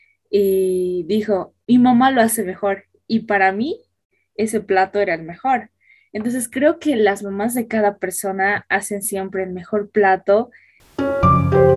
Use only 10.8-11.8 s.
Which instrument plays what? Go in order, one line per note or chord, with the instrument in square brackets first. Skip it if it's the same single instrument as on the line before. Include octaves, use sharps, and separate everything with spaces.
[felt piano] C#4
[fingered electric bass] F#2 C#3 F3 [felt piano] D6
[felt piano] G4 C5